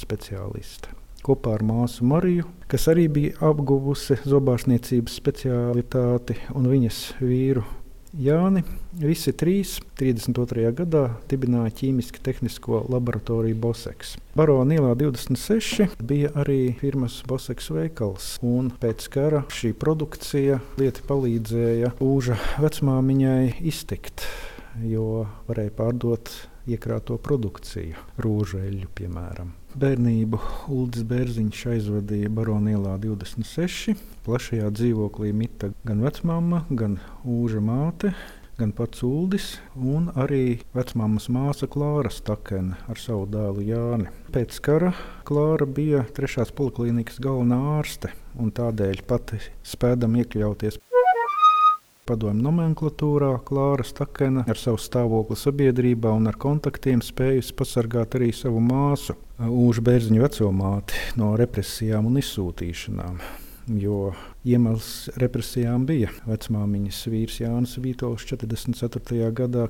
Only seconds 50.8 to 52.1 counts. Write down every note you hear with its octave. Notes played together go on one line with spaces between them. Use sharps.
B4
F#5
A#4
D6
D#6